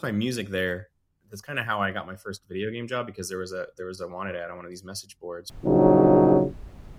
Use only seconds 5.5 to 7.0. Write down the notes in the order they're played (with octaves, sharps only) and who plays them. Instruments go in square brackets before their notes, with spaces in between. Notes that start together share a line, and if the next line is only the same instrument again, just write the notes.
[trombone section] A#1 C#3 F#3 D#4